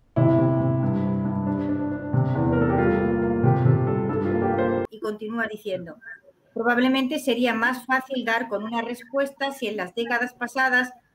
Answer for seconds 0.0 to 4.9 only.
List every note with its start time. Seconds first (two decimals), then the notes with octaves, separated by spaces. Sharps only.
0.16 C3 E4
0.38 C3
0.60 C3
0.82 G2
1.03 G3
1.25 G2
1.47 D4
1.69 D4
1.91 D4
2.13 C3
2.35 E2
2.52 A#4
2.57 A3 A4
2.70 G4
2.78 G3 F4
3.00 A#3
3.22 A#3
3.43 C3 G4
3.65 C3 A4
3.86 G3 A4
4.09 G2 A4
4.25 F4
4.31 A#3
4.42 G4
4.52 A#3
4.58 C5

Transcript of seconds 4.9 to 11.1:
Y continúa diciendo, Probablemente sería más fácil dar con una respuesta si en las décadas pasadas